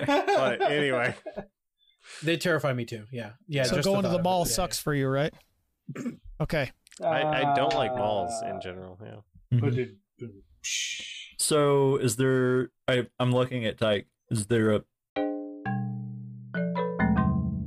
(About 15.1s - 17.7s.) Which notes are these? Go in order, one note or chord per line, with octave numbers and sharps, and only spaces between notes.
D4 G#4 C5 D#5 G5
B2 G3 G5 G#6
F3 A4 D5
A4 B4 C#5 B5
D2 A#2 F3 G#3 A3 C4
F2 C#3 F#3 C6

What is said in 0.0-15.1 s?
But anyway, They terrify me too. Yeah, yeah. so just going to the mall it. Yeah, sucks for you, right? Okay. I, I don't like malls Uh, in general. Yeah. but it- So is there? I, I'm looking at Tyke. Is there a